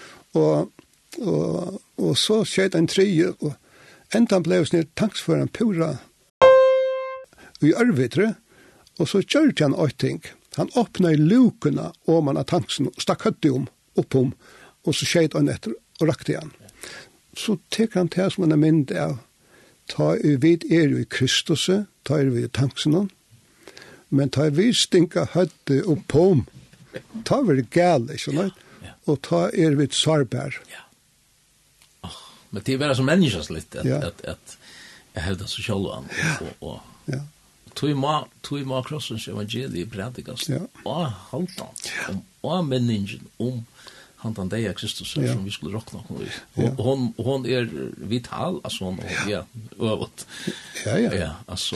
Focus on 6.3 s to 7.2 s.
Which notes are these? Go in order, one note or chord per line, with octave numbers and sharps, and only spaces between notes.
C5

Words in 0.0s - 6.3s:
og, og, og så skjøt en treje, og enda ble oss snitt tanksføren pura